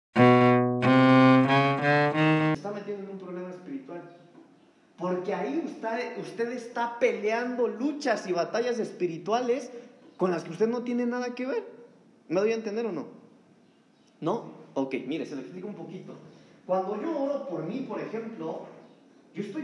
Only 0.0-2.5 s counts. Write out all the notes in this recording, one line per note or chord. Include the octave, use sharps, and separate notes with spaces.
B2
C3
C#3
D3
D#3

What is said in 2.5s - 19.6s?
está metiendo en un problema espiritual. Porque ahí usted, está peleando luchas y batallas espirituales con las que usted no tiene nada que ver. ¿Me doy a entender o no? ¿No? Ok, mire, se lo explico un poquito. Cuando yo oro por mí, por ejemplo, yo estoy